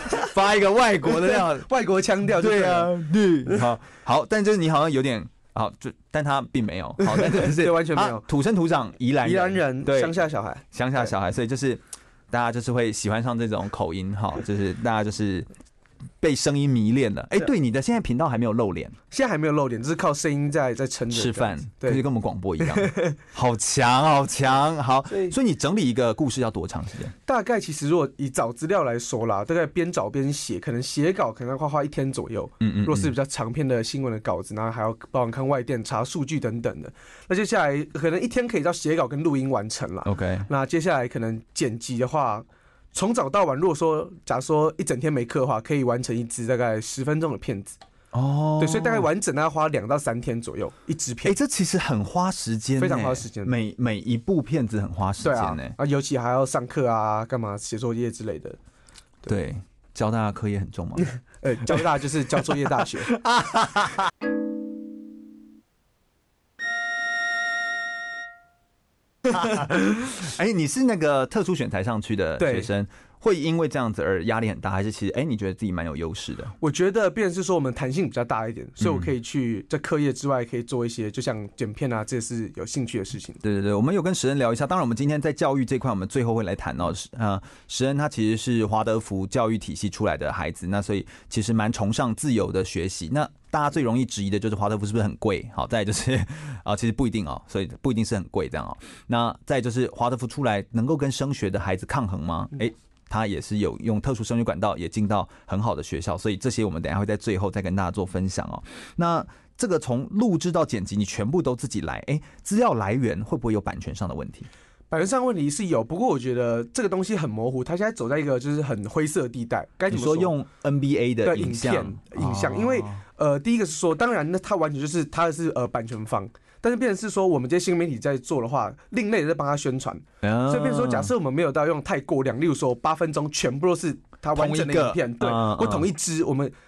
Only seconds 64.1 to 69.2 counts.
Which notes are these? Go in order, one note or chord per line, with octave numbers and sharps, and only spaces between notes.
A3 C#4 D#4 B4 D5 G#6
F5 A#6